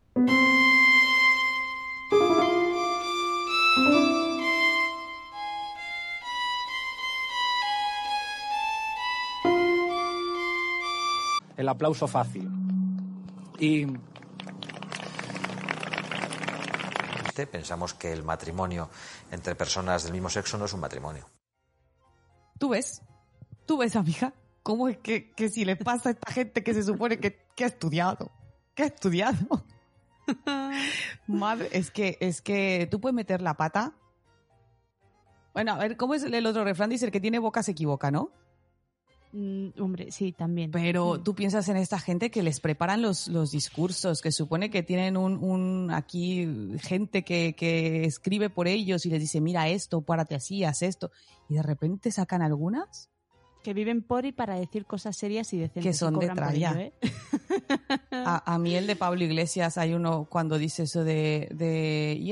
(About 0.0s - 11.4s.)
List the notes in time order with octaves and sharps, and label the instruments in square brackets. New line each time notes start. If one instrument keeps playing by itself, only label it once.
[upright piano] B3
[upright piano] C4 [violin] C6
[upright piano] G#4 [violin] D6
[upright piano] F4
E4
[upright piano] F4 [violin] C6
[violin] D6
D6
E6
[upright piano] C4
D4
[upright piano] E4 [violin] D6
[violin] C6
G#5
F5
B5
C6
C6
B5
G#5
G#5
A5
B5
[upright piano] F4 [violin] C6
[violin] D6
C6
D6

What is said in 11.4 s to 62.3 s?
el aplauso fácil. Y Pensamos que el matrimonio entre personas del mismo sexo no es un matrimonio. ¿Tú ves? ¿Tú ves, amiga? ¿Cómo es que, que si le pasa a esta gente que se supone que, que ha estudiado? ¿Que ha estudiado? Madre, es que, es que tú puedes meter la pata. Bueno, a ver, ¿cómo es el otro refrán? Dice, el que tiene boca se equivoca, ¿no? Mm, hombre, sí, también. Pero Mm. tú piensas en esta gente que les preparan los, los discursos, que supone que tienen un, un aquí gente que, que escribe por ellos y les dice, mira esto, párate así, haz esto. Y de repente sacan algunas Que viven por y para decir cosas serias y decentes. Que son de tralla. ello, ¿eh? A, a mí el de Pablo Iglesias hay uno cuando dice eso de, de y